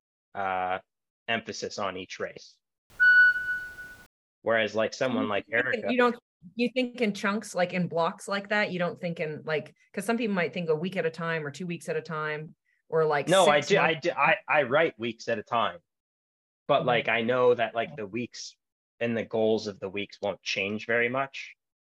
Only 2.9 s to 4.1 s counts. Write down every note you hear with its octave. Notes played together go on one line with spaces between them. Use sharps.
F#6